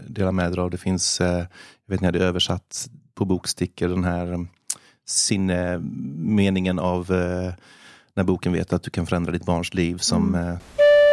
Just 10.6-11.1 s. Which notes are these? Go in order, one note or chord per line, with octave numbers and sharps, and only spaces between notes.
D5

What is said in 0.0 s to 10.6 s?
delar med er av. Det finns, eh, jag vet ni hade översatt på bokstickor den här eh, sinnemeningen av eh, när boken vet att du kan förändra ditt barns liv som mm.